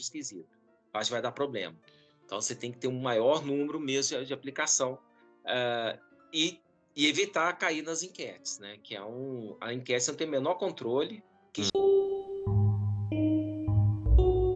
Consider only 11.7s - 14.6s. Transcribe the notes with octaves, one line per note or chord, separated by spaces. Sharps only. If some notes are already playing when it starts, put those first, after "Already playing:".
G4
G#2
D#4
G#2
A#1
F#4